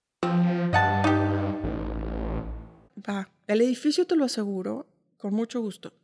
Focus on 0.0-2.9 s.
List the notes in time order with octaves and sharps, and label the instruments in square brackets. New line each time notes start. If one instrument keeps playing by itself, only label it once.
[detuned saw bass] F3 [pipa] C4
[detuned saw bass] G2 [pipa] D#5 F#5 A5
[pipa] D#4 G4
[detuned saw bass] A1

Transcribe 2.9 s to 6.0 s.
Va, el edificio te lo aseguro con mucho gusto.